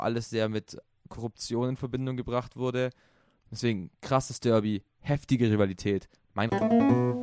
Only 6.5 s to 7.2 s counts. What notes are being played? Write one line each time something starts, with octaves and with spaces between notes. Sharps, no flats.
G3
A3
A#3
C#4
B2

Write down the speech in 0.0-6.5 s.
alles sehr mit Korruption in Verbindung gebracht wurde. Deswegen krasses Derby, heftige Rivalität, mein